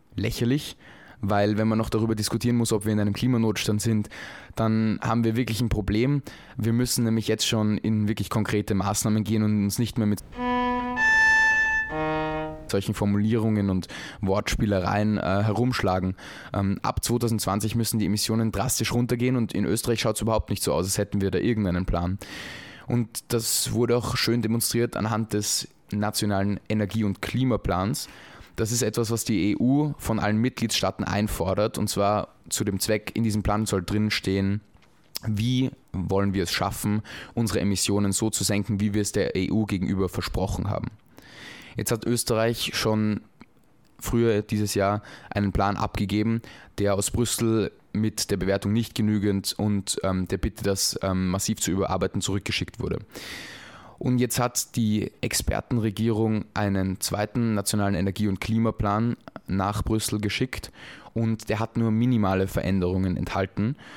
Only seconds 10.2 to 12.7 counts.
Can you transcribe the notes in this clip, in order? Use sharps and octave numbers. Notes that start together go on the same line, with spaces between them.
B3
A5
D#3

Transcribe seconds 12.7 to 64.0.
solchen Formulierungen und Wortspielereien äh, herumschlagen. Ähm, ab 2020 müssen die Emissionen drastisch runtergehen und in Österreich schaut es überhaupt nicht so aus, als hätten wir da irgendeinen Plan. Und das wurde auch schön demonstriert anhand des nationalen Energie- und Klimaplans. Das ist etwas, was die EU von allen Mitgliedstaaten einfordert. Und zwar zu dem Zweck, in diesem Plan soll drinstehen, wie wollen wir es schaffen, unsere Emissionen so zu senken, wie wir es der EU gegenüber versprochen haben. Jetzt hat Österreich schon früher dieses Jahr einen Plan abgegeben, der aus Brüssel mit der Bewertung nicht genügend und ähm, der Bitte, das ähm, massiv zu überarbeiten, zurückgeschickt wurde. Und jetzt hat die Expertenregierung einen zweiten nationalen Energie- und Klimaplan nach Brüssel geschickt und der hat nur minimale Veränderungen enthalten